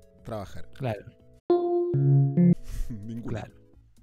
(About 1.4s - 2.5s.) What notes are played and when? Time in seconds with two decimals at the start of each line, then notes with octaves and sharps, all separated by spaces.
1.50 F4
1.94 C#3
2.37 F3